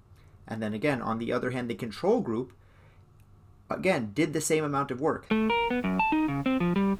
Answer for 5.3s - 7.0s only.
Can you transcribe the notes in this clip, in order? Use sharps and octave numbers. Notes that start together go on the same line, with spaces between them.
A3
A#4
B3
F#2
A5
D#4
C#3
C4
F3
G3